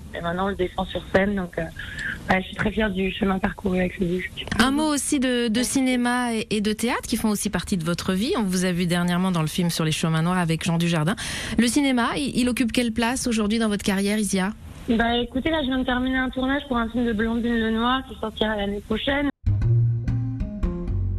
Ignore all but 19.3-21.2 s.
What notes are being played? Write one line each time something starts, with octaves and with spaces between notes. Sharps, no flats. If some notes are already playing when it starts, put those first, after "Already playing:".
G#2
A#2
C4
G#3
F3
F#1